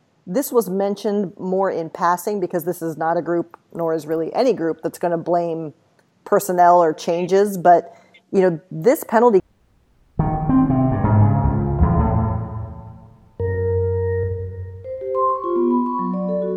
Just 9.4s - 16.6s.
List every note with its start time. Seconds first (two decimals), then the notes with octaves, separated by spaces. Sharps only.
10.19 D#3
10.49 C4
10.70 C3
10.91 G2
11.04 G#2
11.21 C#3
11.43 C#2
11.82 E2
11.99 A2
13.40 F#2 A#4
14.84 C5
15.01 G4
15.15 C6
15.29 C#6
15.44 F4
15.56 B3
15.71 B5
15.86 C#6
15.99 F#3
16.14 D5
16.29 A4
16.42 F#4